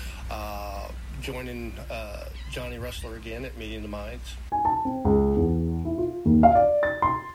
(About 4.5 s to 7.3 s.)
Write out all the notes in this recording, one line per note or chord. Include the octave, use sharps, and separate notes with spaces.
G#5
A5
C4
C#2
E2
E4
F4
D#2
F5
D5
A6
C6